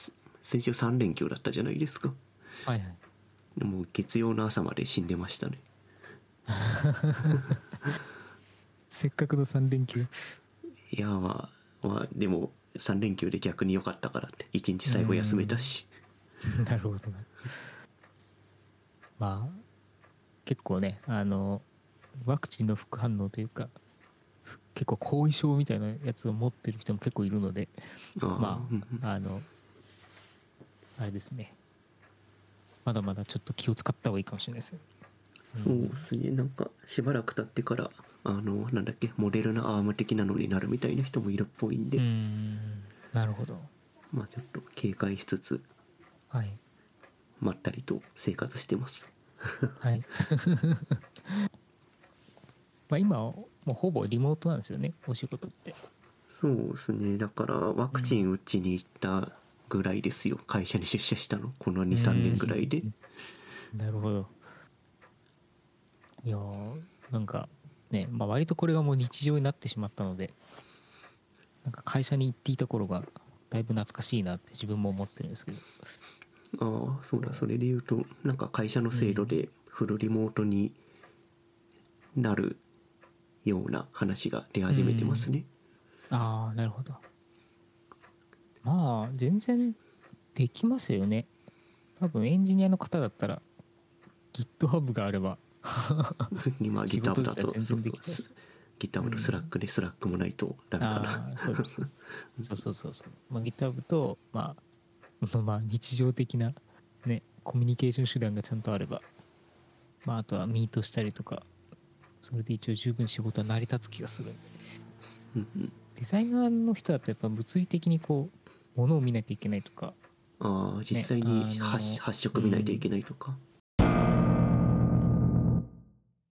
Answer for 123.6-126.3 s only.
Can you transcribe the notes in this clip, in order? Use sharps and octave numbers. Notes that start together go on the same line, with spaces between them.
E1 A#1 A2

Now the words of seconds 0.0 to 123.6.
先週3連休だったじゃないですか。はいはい。でも月曜の朝まで死んでましたね。せっかくの3連休。いやま あ、まあ、でも3連休で逆に良かったからって。1日最後休めたし なるほどなまあ結構ねあのワクチンの副反応というかふ結構後遺症みたいなやつを持ってる人も結構いるのでまうんああのあれですね。まだまだちょっと気を使った方がいいかもしれないですよ、そうですね。なんかしばらく経ってからあのなんだっけモデルナアーム的なのになるみたいな人もいるっぽいんで、うん。なるほど。まあちょっと警戒しつつはい。まったりと生活してます。はい。まあ今はもうほぼリモートなんですよねお仕事って。そうですね。だからワクチン打ちに行ったぐらいですよ、会社に出社したの。この23年ぐらいで、なるほど。いやーなんかね、まあ、割とこれがもう日常になってしまったのでなんか会社に行っていた頃がだいぶ懐かしいなって自分も思ってるんですけどああそうだそれで言うとなんか会社の制度でフルリモートになるような話が出始めてますね、ああなるほど。まあ全然できますよね。多分エンジニアの方だったら GitHub があれば。今 仕 GitHub だとそうそう GitHub と Slack で Slack もないとダメかな、そうです。そうそうそうそう、まあ、GitHub とまあ そ のまあ日常的なねコミュニケーション手段がちゃんとあればまああとはミートしたりとかそれで一応十分仕事は成り立つ気がするんで。うんうん。デザイナーの人だとやっぱ物理的にこう物を見なきゃいけないとかああ実際ねにあの発,、発色見ないといけないとか、